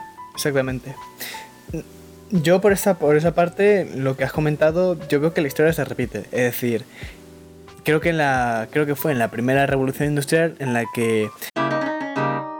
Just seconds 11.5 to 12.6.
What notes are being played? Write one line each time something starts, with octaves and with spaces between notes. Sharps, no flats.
C#3 G3 A#3 E4
D#4
C#4
D#4
C#4
C#3 G3 A#3 D#4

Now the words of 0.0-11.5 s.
exactamente. Yo por esa, por esa parte, lo que has comentado, yo veo que la historia se repite. Es decir, creo que, en la, creo que fue en la primera revolución industrial en la que